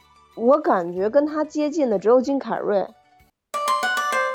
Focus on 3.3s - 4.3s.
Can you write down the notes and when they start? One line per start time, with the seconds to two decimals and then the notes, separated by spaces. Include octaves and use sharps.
3.54 D5
3.68 C6
3.83 F#5
3.97 D5
4.12 C5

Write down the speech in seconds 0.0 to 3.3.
我感觉跟他接近的只有金凯瑞。